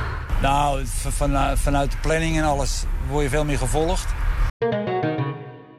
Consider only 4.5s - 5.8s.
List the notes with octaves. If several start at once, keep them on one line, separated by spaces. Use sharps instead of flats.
A#3
G#3
F#3
D#3
C#3